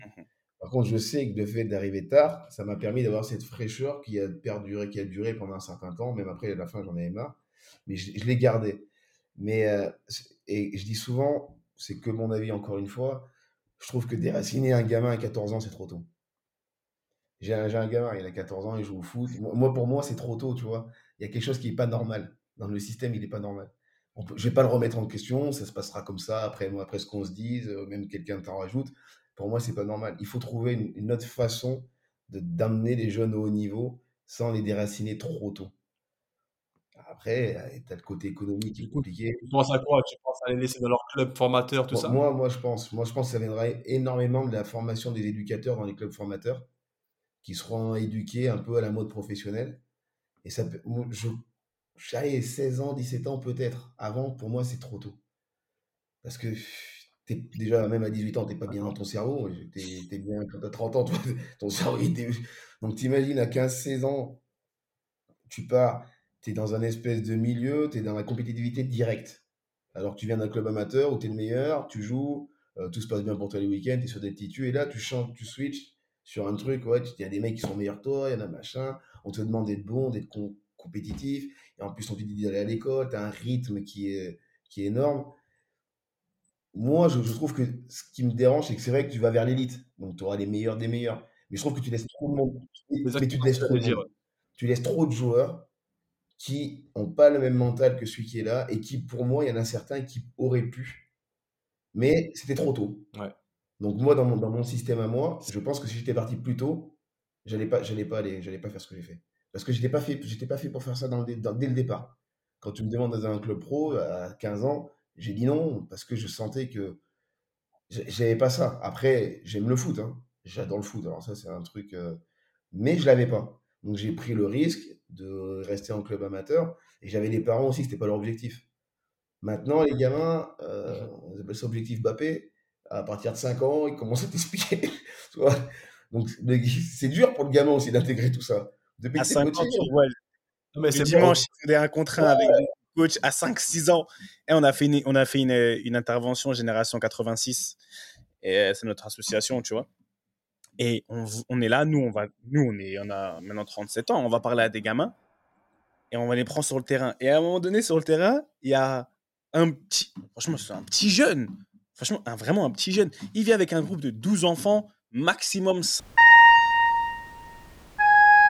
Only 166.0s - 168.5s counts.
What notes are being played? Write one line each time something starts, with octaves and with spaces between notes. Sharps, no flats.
A#5
G#5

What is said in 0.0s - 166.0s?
Mmh par contre, je sais que le fait d'arriver tard, ça m'a permis d'avoir cette fraîcheur qui a perduré, qui a duré pendant un certain temps. Même après, à la fin, j'en avais marre. Mais je, l'ai gardé. Mais, euh, et je dis souvent, c'est que mon avis encore une fois, je trouve que déraciner un gamin à 14 ans, c'est trop tôt. J'ai un, un, gamin, il a 14 ans, il joue au foot. Moi, pour moi, c'est trop tôt, tu vois. Il y a quelque chose qui n'est pas normal. Dans le système, il n'est pas normal. je ne vais pas le remettre en question, ça se passera comme ça, après, après ce qu'on se dise, euh, même quelqu'un t'en rajoute. Pour moi, c'est pas normal. Il faut trouver une, autre façon d'amener les jeunes au haut niveau sans les déraciner trop tôt. Après, euh, tu as le côté économique qui est compliqué. Tu penses à quoi? Tu penses à les laisser dans leur club formateur, tout ça? moi, moi, je pense. Moi, je pense que ça viendra énormément de la formation des éducateurs dans les clubs formateurs qui seront éduqués un peu à la mode professionnelle. Et ça je, je 16 ans, 17 ans peut-être. Avant, pour moi, c'est trop tôt. Parce que déjà, même à 18 ans, tu n'es pas bien dans ton cerveau. Tu es, bien quand tu as 30 ans, ton cerveau, il. Donc, t'imagines, à 15-16 ans, tu pars, tu es dans un espèce de milieu, tu es dans la compétitivité directe. Alors que tu viens d'un club amateur où tu es le meilleur, tu joues, euh, tout se passe bien pour toi les week-ends, tu es sur des titus, et là, tu changes, tu switches sur un truc, ouais, il y a des mecs qui sont meilleurs que toi, il y en a machin, on te demande d'être bon, d'être compétitif, et en plus, on te dit d'aller à l'école, tu as un rythme qui est, qui est énorme moi, je, trouve que ce qui me dérange, c'est que c'est vrai que tu vas vers l'élite. Donc, tu auras les meilleurs des meilleurs. Mais je trouve que tu laisses trop de monde. Mais tu, laisses trop de tu laisses trop de joueurs qui n'ont pas le même mental que celui qui est là et qui, pour moi, il y en a certains qui auraient pu. Mais c'était trop tôt. Donc, moi, dans mon, dans mon système à moi, je pense que si j'étais parti plus tôt, j'allais pas, pas aller, pas faire ce que j'ai fait. Parce que j'étais pas fait, j'étais pas fait pour faire ça dès le départ. Quand tu me demandes dans un club pro à 15 ans, j'ai dit non parce que je sentais que j'avais pas ça. Après, j'aime le foot, hein. j'adore le foot, alors ça c'est un truc, euh, mais je l'avais pas. Donc j'ai pris le risque de rester en club amateur et j'avais les parents aussi, c'était pas leur objectif. Maintenant, les gamins, euh, on appelle ça objectif Bappé, à partir de 5 ans, ils commencent à t'expliquer. Donc c'est dur pour le gamin aussi d'intégrer tout ça. Depuis à 5 ans, Mais c'est dimanche, il faisait un contrat avec coach à 5-6 ans. Et on a fait une, on a fait une, une intervention Génération 86. Et euh, c'est notre association, tu vois. Et on, on, est là, nous, on va, nous, on est, on a maintenant 37 ans, on va parler à des gamins et on va les prendre sur le terrain. Et à un moment donné, sur le terrain, il y a un petit, franchement, c'est un petit jeune, franchement, un, vraiment un petit jeune. Il vient avec un groupe de 12 enfants, maximum